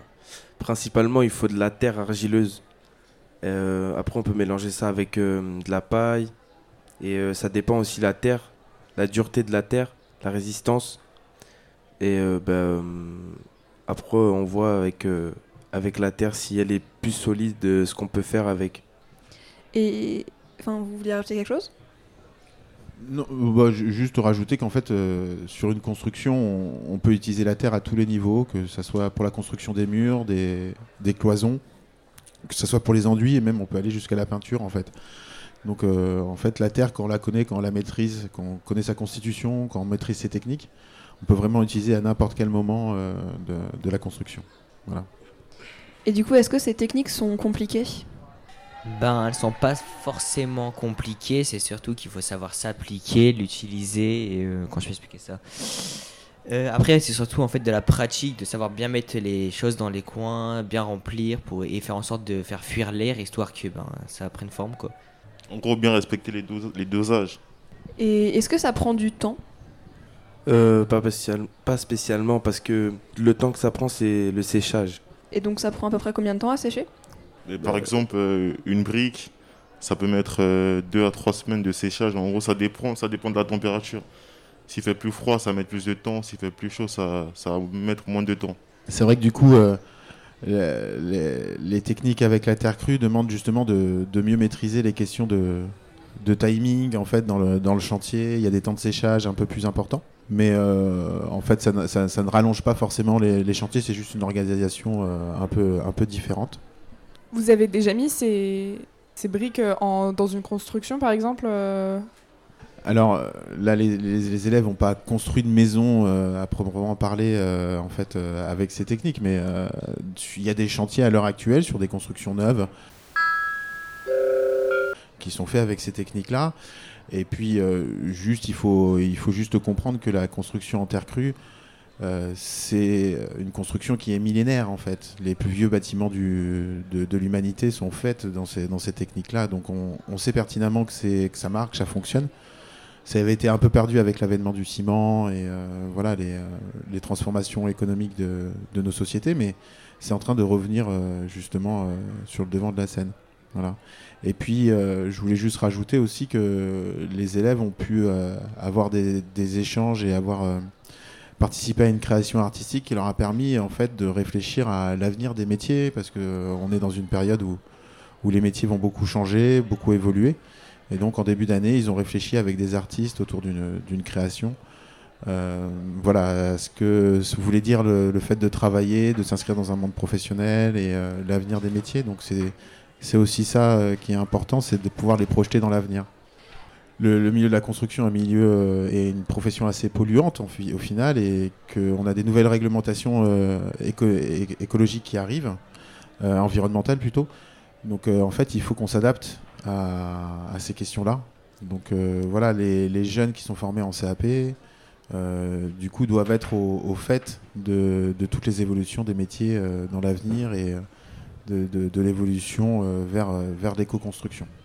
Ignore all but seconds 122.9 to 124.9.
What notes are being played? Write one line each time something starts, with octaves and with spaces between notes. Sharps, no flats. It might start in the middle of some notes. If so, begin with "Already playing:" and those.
E6 G#6
G4 C5 C#5
F6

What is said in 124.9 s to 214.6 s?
qui sont faits avec ces techniques-là. Et puis juste, il faut, il faut juste comprendre que la construction en terre crue, euh, c'est une construction qui est millénaire en fait. Les plus vieux bâtiments du, de, de l'humanité sont faits dans ces, dans ces techniques-là, donc on, on sait pertinemment que, que ça marche, que ça fonctionne. ça avait été un peu perdu avec l'avènement du ciment et voilà les, les, transformations économiques de, de, nos sociétés, mais c'est en train de revenir justement sur le devant de la scène. Voilà. Et puis, je voulais juste rajouter aussi que les élèves ont pu avoir des, des, échanges et avoir participer à une création artistique qui leur a permis en fait de réfléchir à l'avenir des métiers parce que euh, on est dans une période où, où les métiers vont beaucoup changer, beaucoup évoluer. Et donc en début d'année, ils ont réfléchi avec des artistes autour d'une création. Euh, voilà ce que ce voulait dire le, fait de travailler, de s'inscrire dans un monde professionnel et euh, l'avenir des métiers. Donc c'est aussi ça qui est important, c'est de pouvoir les projeter dans l'avenir le, milieu de la construction un milieu euh, et une profession assez polluante au final et qu'on a des nouvelles réglementations euh, écologiques qui arrivent, euh, environnementales plutôt. Donc en fait, il faut qu'on s'adapte à, ces questions-là. Donc voilà, les, jeunes qui sont formés en CAP, du coup, doivent être au, fait de, toutes les évolutions des métiers dans l'avenir et de, l'évolution vers, vers l'éco-construction.